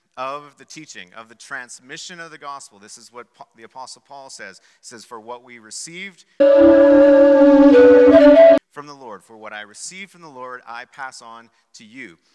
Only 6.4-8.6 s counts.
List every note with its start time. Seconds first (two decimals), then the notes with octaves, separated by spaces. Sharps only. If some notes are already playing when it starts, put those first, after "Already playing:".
Already playing: D4 E4 C#5
6.77 D4
7.25 C#4
7.71 B4
8.11 E5
8.19 D5
8.34 E5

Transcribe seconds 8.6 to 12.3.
from the Lord, for what I received from the Lord, I pass on to you.